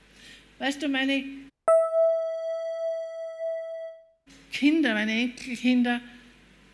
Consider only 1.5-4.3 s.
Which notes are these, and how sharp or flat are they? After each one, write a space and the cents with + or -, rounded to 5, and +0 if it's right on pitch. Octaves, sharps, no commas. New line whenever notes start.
E5 -10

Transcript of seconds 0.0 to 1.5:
Weißt du, meine